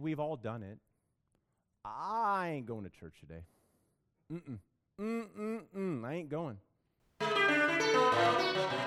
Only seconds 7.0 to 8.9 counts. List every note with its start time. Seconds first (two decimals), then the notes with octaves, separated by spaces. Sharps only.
7.20 G#3
7.35 G4
7.48 D4
7.68 E4
7.80 A4
7.94 B3
8.12 A2
8.25 A#3
8.38 F#4
8.55 F#3
8.70 B2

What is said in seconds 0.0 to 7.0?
We've all done it. I ain't going to church today. Mm-mm. Mm-mm-mm. I ain't going.